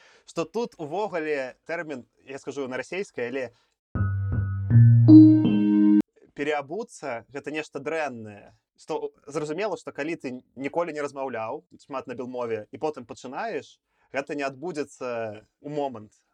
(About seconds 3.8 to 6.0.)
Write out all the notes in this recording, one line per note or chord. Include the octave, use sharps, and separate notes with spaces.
G2
G2
A#2
D#4
G#3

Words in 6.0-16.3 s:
переабуцца гэта нешта дрэннае што зразумела што калі ты ніколі не размаўляў шмат на белмове і потым пачынаеш гэта не адбудзецца у момант